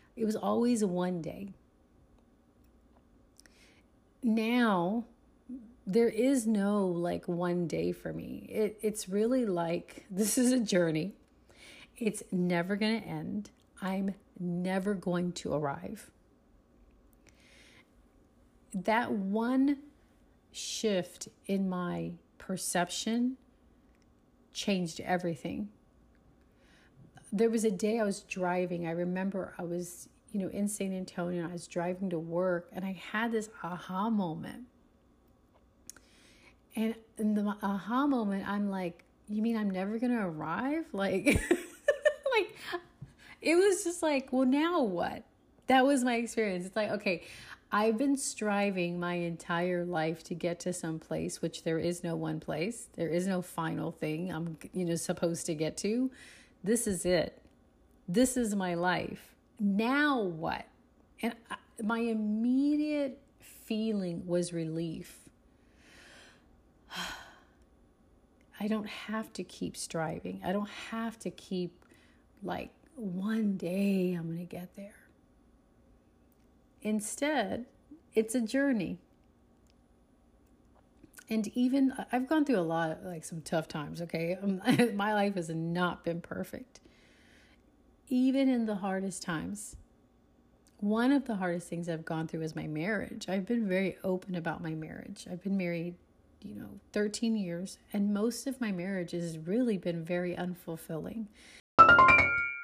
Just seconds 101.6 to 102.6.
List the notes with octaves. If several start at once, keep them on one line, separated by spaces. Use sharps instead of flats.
E6
F6
C6
D7
C#7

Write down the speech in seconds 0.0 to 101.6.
it was always one day. Now, there is no like one day for me. It, it's really like this is a journey. It's never going to end. I'm never going to arrive. That one shift in my perception changed everything. There was a day I was driving. I remember I was, you know, in San Antonio. I was driving to work and I had this aha moment and in the aha moment, I'm like, you mean I'm never going to arrive? Like, like, it was just like, well, now what? That was my experience. It's like, okay, I've been striving my entire life to get to some place, which there is no one place. There is no final thing I'm, you know, supposed to get to. This is it. This is my life. Now what? And I, my immediate feeling was relief I don't have to keep striving. I don't have to keep like one day I'm going to get there. Instead, it's a journey. And even I've gone through a lot of like some tough times, okay? Um, my life has not been perfect. Even in the hardest times, one of the hardest things I've gone through is my marriage. I've been very open about my marriage. I've been married you know 13 years and most of my marriage has really been very unfulfilling